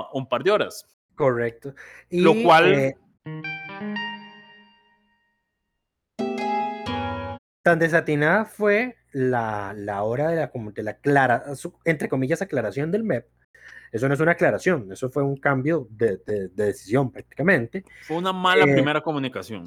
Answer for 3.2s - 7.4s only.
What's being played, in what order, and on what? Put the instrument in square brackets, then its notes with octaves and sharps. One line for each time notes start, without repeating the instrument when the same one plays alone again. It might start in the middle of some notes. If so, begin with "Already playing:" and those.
[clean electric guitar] D#3
G5
G3
G#3
A#5
[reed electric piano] A3 B3 G4 [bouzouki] E5
[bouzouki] G#4 E5
[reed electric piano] E2 G2 B3 [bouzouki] E3 C#4 A#4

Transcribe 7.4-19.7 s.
tan desatinada fue la, la hora de la, de la clara, entre comillas, aclaración del MEP. Eso no es una aclaración, eso fue un cambio de, de- de decisión prácticamente. Fue una mala Eh, primera comunicación.